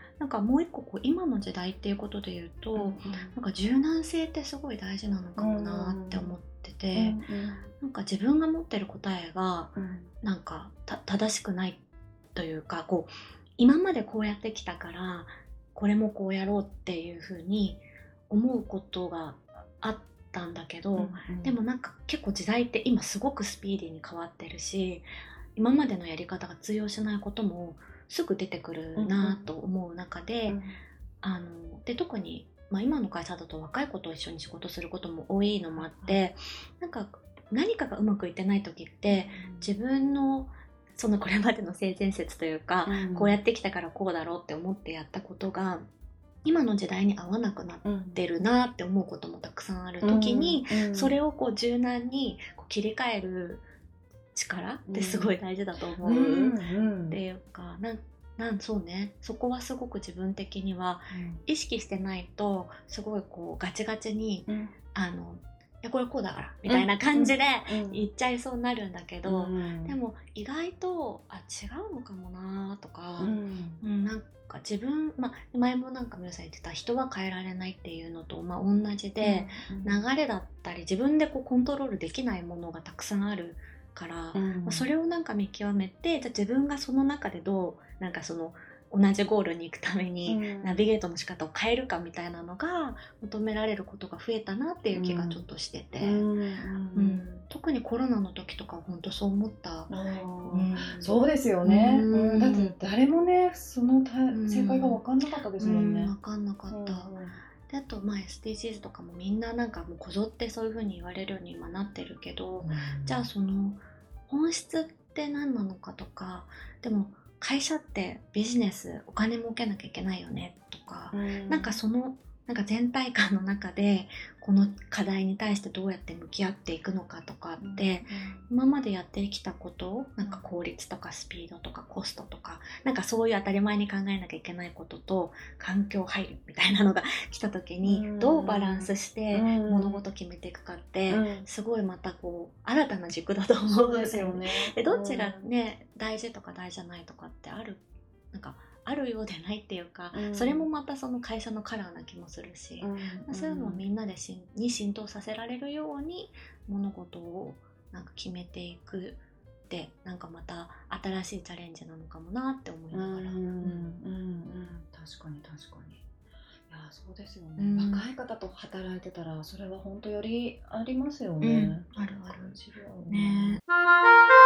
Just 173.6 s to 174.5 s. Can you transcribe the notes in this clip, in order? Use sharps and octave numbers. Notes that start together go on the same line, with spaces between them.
F4
F4
A#4
C5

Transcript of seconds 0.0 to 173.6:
なんかもう一個こう今の時代っていうことで言うと、なんか柔軟性ってすごい大事なのかもなって思ってて、なんか自分が持ってる答えがうん。なんかた正しくないというかこう今までこうやってきたからこれもこうやろうっていうふうに思うことがあったんだけど、でもなんか結構時代って今すごくスピーディーに変わってるし今までのやり方が通用しないこともすぐ出てくるなと思う中で,、あので特に、まあ、今の会社だと若い子と一緒に仕事することも多いのもあって、なんか何かがうまくいってない時って自分のそのこれまでの性善説というか、こうやってきたからこうだろうって思ってやったことが今の時代に合わなくなっってるなって思うこともたくさんある時に、それをこう柔軟にこう切り替える力ってすごい大事だと思う、っていうかなんなんそうね。そこはすごく自分的には意識してないとすごいこうガチガチにあのいやこれこうだからみたいな感じで言っちゃいそうになるんだけど、でも意外とあ違うのかもなとか、うん、なんか自分、まあ、前もなんか皆さん言ってた人は変えられないっていうのと、まあ、同じで、流れだったり自分でこうコントロールできないものがたくさんあるから、まあそれをなんか見極めてじゃあ自分がその中でどうなんかその同じゴールに行くためにナビゲートの仕方を変えるかみたいなのが求められることが増えたなっていう気がちょっとしてて、うん。特にコロナの時とかは本当そう思った。うん。そうですよね、うん。うんだって誰もねその正解が分かんなかったですもんね。うん。分かんなかった、であとまあ SDGs とかもみんななんかもうこぞってそういう風に言われるように今なってるけど、じゃあその本質って何なのかとかでも会社ってビジネスお金儲けなきゃいけないよねとか、なんかそのなんか全体感の中でこの課題に対してどうやって向き合っていくのかとかって、今までやってきたことをなんか効率とかスピードとかコストとかなんかそういう当たり前に考えなきゃいけないことと環境配慮みたいなのが 来た時にうん。どうバランスしてうん。物事決めていくかってうん。すごいまたこう新たな軸だと思そううですよね。でどっちがね大事とか大事じゃないとかってある？なんかあるようでないっていうか、うん。それもまたその会社のカラーな気もするし、うん。そういうのをみんなでしんに浸透させられるように物事をなんか決めていくってなんかまた新しいチャレンジなのかもなって思いながら、うん。うんうんうん。確かに確かに。いやそうですよね、うん。若い方と働いてたらそれは本当よりありますよね。うん。あるある。ね。